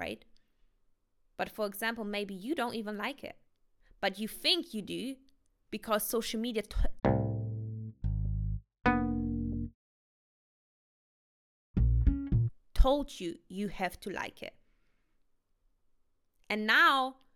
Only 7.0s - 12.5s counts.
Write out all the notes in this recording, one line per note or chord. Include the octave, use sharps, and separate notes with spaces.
C2 A2 A3
G#1
F1 A#3 B3 D4
A#1
C#4
A#2